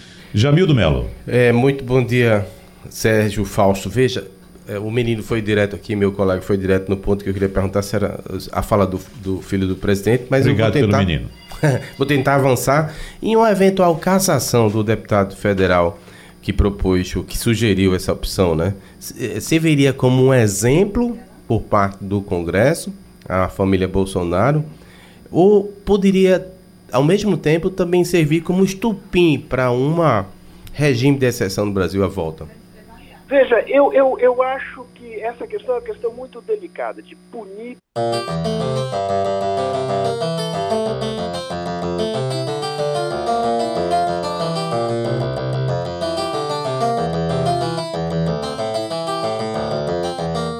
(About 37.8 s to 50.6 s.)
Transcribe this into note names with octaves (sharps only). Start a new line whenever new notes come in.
A#2
G4
E2
A3
C3
C4
G2
G2
G2
G2
C3
C3
G2
A#3
E3
A4
G2
A3
C2
A3
F2
C4
F2
F2
F2
A3
C3
E4
D3
G4
D3
F4
D2
A#3
A#2
E4
F2
F4
F2
D4
E3
G4
A#2
A#2
C2
C2
C2
C2
F2
F2
E3
G4
D3
D4
C3
A#3
E2
E2
C3
F4
E3
E4
E2
E2
D2
C4
A2
E4
E3
G4
A2
A2
D2
D2
F2
C4
E2
A#3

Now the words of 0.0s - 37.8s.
Jamildo Melo. É, muito bom dia, Sérgio Fausto. Veja, é, o menino foi direto aqui, meu colega foi direto no ponto que eu queria perguntar se era a fala do, do filho do presidente, mas Obrigado eu vou tentar, pelo menino. vou tentar avançar em uma eventual cassação do deputado federal que propôs, que sugeriu essa opção, né? Serviria como um exemplo por parte do Congresso, a família Bolsonaro, ou poderia, ao mesmo tempo, também servir como estupim para uma regime de exceção no Brasil à volta? Veja, eu, eu, eu acho que essa questão é uma questão muito delicada, de punir